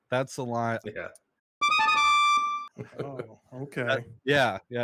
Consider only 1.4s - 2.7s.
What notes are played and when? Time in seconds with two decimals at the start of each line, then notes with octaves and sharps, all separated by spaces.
1.62 D6
1.71 D#6
1.79 A5
1.88 D#6
1.96 D6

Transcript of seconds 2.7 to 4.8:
Oh, okay. That- yeah, yeah.